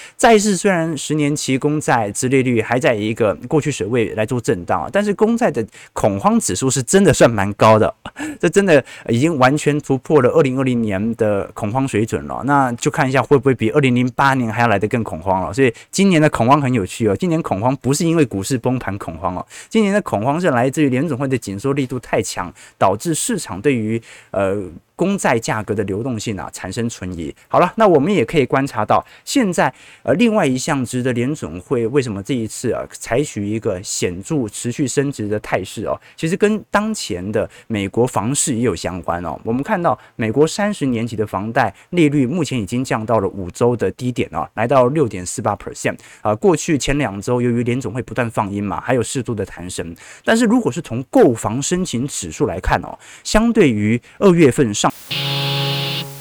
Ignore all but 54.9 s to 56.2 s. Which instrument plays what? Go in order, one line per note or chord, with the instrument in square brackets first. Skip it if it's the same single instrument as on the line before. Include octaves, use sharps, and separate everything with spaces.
[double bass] C#3 [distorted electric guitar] E3 F3